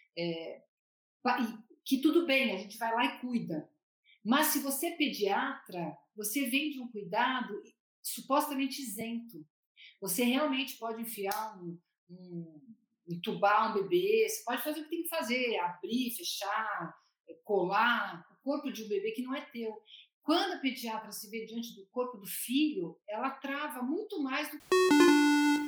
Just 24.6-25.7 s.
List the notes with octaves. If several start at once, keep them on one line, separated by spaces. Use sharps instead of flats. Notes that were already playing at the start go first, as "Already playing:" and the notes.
F#4
D4
F4
D4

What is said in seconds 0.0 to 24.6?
é, que tudo bem, a gente vai lá e cuida. Mas se você é pediatra, você vem de um cuidado supostamente isento. Você realmente pode enfiar um, um entubar um bebê, você pode fazer o que tem que fazer, abrir, fechar, colar o corpo de um bebê que não é teu. quando a pediatra se vê diante do corpo do filho, ela trava muito mais do